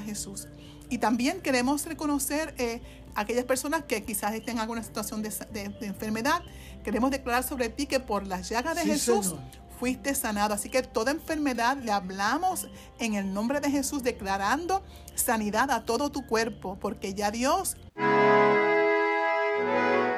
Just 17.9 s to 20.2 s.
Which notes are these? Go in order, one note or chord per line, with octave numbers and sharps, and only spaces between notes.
C#3 G#3 B3 E4 G#4
A2 F#3 B3
A4
G#4 B4
F#4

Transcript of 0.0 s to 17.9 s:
a Jesús. Y también queremos reconocer eh, a aquellas personas que quizás estén en alguna situación de, enfermedad. Queremos declarar sobre ti que por las llagas de Jesús fuiste sanado. Así que toda enfermedad le hablamos en el nombre de Jesús, declarando sanidad a todo tu cuerpo, porque ya Dios